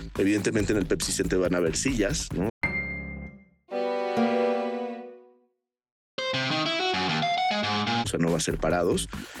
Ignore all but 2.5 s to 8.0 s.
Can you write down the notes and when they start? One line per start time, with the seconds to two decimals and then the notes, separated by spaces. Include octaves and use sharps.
2.63 C#2 F3 G3 C7
3.72 G3 B3 F#4 B4
4.17 A#3
6.19 C5
6.34 C3
6.51 D#3
6.66 E4
6.80 F#4
6.94 F#2
7.09 D#2
7.23 F5
7.38 F#5
7.51 G#3
7.63 G#2
7.87 A#2